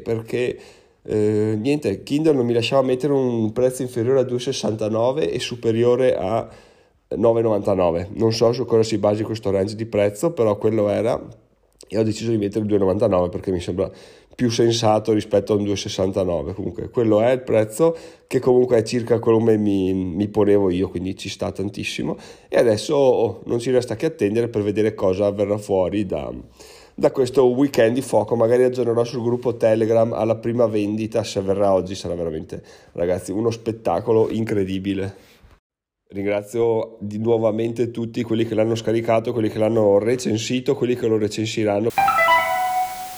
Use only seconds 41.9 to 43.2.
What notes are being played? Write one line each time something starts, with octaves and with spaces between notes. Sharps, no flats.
G5
E6
E5
B5
F#5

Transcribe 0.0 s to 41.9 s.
Perché eh, niente Kindle non mi lasciava mettere un prezzo inferiore a 2,69 e superiore a 9,99 non so su cosa si basi questo range di prezzo però quello era. E ho deciso di mettere 2,99 perché mi sembra più sensato rispetto a un 2,69 comunque quello è il prezzo che comunque è circa come mi, mi ponevo io quindi ci sta tantissimo. E adesso oh, non ci resta che attendere per vedere cosa verrà fuori da, da questo weekend di fuoco. Magari aggiornerò sul gruppo telegram alla prima vendita se verrà oggi sarà veramente ragazzi uno spettacolo incredibile Ringrazio nuovamente tutti quelli che l'hanno scaricato, quelli che l'hanno recensito, quelli che lo recensiranno